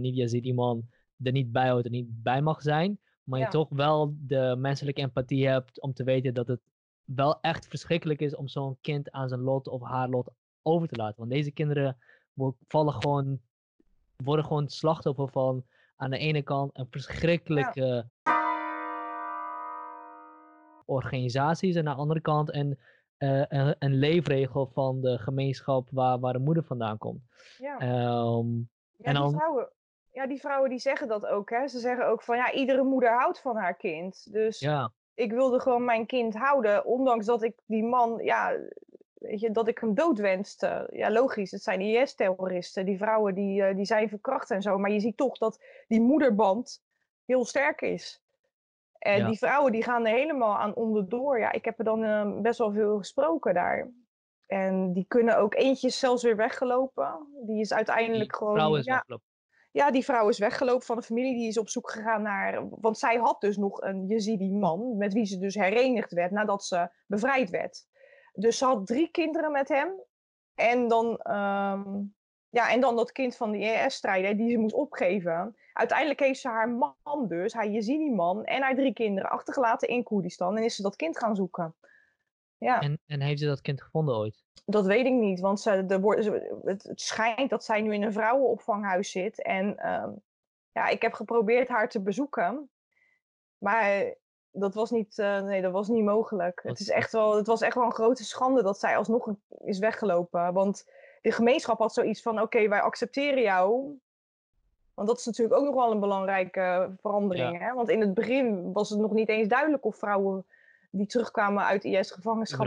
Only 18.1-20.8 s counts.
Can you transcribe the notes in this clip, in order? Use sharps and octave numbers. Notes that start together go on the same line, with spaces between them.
D#4 B4 D5 F5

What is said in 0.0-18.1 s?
niet-Yazidi man er niet bij hoort, er niet bij mag zijn. Maar je toch wel de menselijke empathie hebt om te weten dat het wel echt verschrikkelijk is om zo'n kind aan zijn lot of haar lot over te laten. Want deze kinderen vallen gewoon, worden gewoon slachtoffer van aan de ene kant een verschrikkelijke